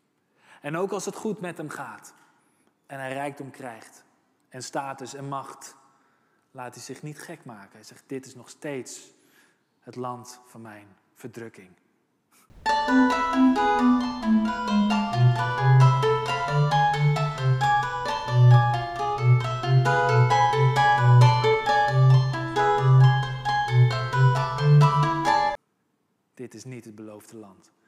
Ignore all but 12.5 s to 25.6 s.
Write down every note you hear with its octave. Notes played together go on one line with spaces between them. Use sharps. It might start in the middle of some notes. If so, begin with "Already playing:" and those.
D5 A5
C4 B4
E5 B5
C4 E4
G#4 B4
B3 D5
A5 C6
A3 E4
B4 F5
G#3 C5
F5 A5 D6
B2 F4
B4 D5 A5
C3 G#4
C5 E5 B5
A4
C5 F5 B5
D3 D5
G#5 C6
D3 A4
E5 A5
C3 C5
G#5 D6
B4
D5
A5 C6
B2 D5
G#5 D6
F4
G#4 D5
B2 A4
C5 E5
C3 F4
G#4 B4 F5
B2 A4
C5 G#5 B5
C3 A4
D5 G#5 B5
B2 B4
D5 A5 C6
A4
D5 G#5
C3 D5
A5 C6
E4
G#4 B4 E5
C3 D5
G#5 C6
C5
G#5 C6
B2 A4
C5 E5
C3 B4
E5 A5 D6
D3 C5
E5 B5 D6
E4
G#4 D5 A5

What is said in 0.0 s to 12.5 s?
En ook als het goed met hem gaat en hij rijkdom krijgt en status en macht, laat hij zich niet gek maken. Hij zegt, dit is nog steeds het land van mijn verdrukking.